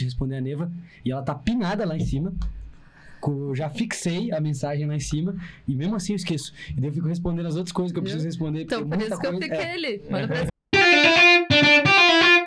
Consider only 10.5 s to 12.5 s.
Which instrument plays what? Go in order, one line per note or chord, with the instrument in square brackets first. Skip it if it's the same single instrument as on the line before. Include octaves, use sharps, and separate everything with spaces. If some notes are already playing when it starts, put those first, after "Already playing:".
[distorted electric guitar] G4
F4
D4
E4
F4
D4
D4
G4
F4
E4
F4